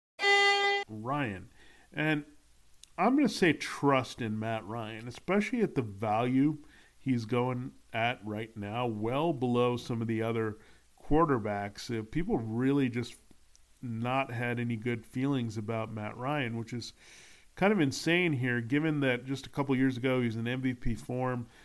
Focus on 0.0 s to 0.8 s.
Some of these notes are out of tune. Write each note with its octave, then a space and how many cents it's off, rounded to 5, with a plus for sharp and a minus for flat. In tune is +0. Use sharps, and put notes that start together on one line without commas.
G4 +40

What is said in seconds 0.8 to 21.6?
Ryan. And I'm going to say trust in Matt Ryan, especially at the value he's going at right now, well below some of the other quarterbacks. Uh, people really just not had any good feelings about Matt Ryan, which is kind of insane here, given that just a couple years ago he was in MVP form,